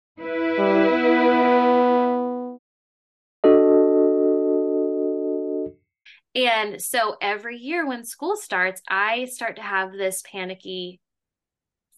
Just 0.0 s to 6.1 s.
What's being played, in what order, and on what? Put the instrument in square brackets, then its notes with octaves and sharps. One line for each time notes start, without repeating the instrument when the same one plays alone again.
[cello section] E4 B4
[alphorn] G3
B3
[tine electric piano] D4 F#4 A4 D#5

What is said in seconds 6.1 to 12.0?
And so every year when school starts, I start to have this panicky